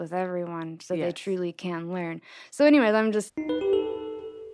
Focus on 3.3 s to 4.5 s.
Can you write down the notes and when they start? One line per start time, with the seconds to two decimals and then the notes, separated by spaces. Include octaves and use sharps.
3.38 D#4
3.49 B4
3.61 G4
3.73 A4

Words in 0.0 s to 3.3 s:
with everyone so they truly can learn. So, anyways, I'm just